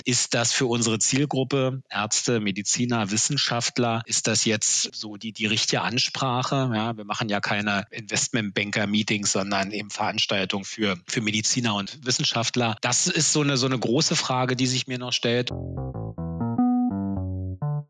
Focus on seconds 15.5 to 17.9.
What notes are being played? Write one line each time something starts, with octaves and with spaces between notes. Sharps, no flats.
F1
C2
A1
E2
A#2
B3
G2
F#2
D3